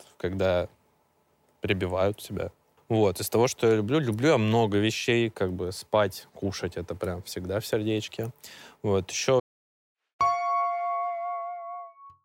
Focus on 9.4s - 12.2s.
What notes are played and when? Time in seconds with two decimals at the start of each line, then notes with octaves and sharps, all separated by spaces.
10.21 F5 C#6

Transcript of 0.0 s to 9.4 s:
когда прибивают тебя. Вот, из того, что я люблю, люблю я много вещей, как бы спать, кушать, это прям всегда в сердечке. Вот, еще